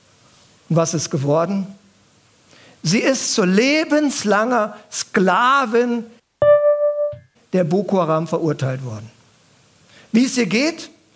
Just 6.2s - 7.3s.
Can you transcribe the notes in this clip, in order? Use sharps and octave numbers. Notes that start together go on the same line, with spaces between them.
D5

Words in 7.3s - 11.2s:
der Boko Haram verurteilt worden. Wie es ihr geht,